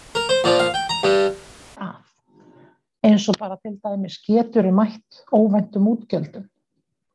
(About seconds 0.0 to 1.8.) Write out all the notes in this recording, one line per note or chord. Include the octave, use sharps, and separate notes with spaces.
A#4
C5
A#2 F3 D5
F5
G5
A#5
G2 G3